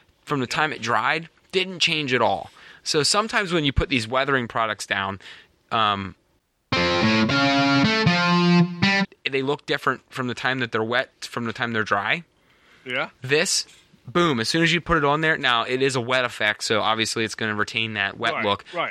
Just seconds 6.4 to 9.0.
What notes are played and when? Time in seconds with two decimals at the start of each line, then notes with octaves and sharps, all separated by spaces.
6.73 F3 C4
7.03 A2
7.30 C#4 F5
7.84 A3
8.06 F3
8.83 G3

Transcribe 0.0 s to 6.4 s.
from the time it dried, didn't change at all. So sometimes when you put these weathering products down, um,